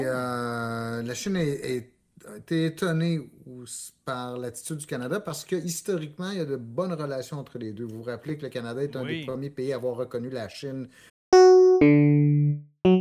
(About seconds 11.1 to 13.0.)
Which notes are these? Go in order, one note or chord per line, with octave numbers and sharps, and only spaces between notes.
F#4
D3
F#3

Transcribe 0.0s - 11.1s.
euh, la Chine est- a été étonnée par l'attitude du Canada parce que historiquement, il y a de bonnes relations entre les deux. Vous vous rappelez que le Canada est un Oui. des premiers pays à avoir reconnu la Chine